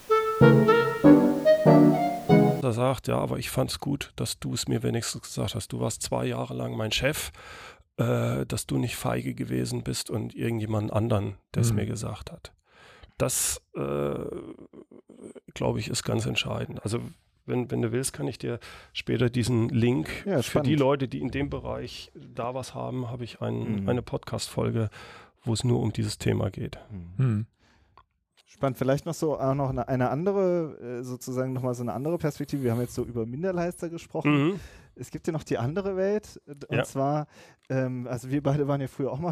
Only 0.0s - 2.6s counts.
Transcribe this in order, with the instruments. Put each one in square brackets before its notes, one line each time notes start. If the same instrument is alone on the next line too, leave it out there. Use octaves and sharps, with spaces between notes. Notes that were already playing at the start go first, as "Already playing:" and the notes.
[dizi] A4
[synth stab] C#3 E3 A3 [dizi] A#4
[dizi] A4
A#4
[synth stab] D#3 G3 B3 D4 [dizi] C#5
[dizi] D#5
[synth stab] D#3 F#3 A#3 D4 [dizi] E5
[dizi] F#5
F5
[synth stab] C#3 E3 G#3 [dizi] F#5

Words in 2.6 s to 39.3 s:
er sagt, ja, aber ich fand es gut, dass du es mir wenigstens gesagt hast. Du warst zwei Jahre lang mein Chef, äh, dass du nicht feige gewesen bist und irgendjemand anderen, der es mhm. mir gesagt hat. Das, äh, glaube ich, ist ganz entscheidend. Also wenn, wenn du willst, kann ich dir später diesen Link ja, für die Leute, die in dem Bereich da was haben, habe ich ein, mhm. eine Podcast-Folge, wo es nur um dieses Thema geht. Mhm. Spannend. Vielleicht noch so auch noch eine, eine andere, äh, sozusagen nochmal so eine andere Perspektive. Wir haben jetzt so über Minderleister gesprochen. Mhm. Es gibt ja noch die andere Welt. Und ja. zwar, ähm, also wir beide waren ja früher auch mal